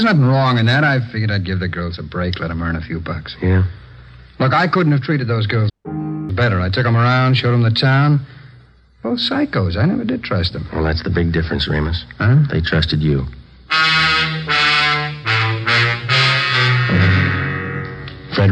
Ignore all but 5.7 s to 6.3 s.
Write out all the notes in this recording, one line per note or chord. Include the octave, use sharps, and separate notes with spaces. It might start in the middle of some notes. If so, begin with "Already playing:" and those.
D#2 D#3 G#3